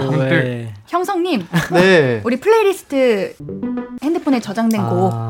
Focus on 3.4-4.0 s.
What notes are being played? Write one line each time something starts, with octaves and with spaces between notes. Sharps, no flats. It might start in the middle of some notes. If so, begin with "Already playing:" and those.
Already playing: D3
G2
B3
B3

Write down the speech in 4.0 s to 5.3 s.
핸드폰에 저장된 곡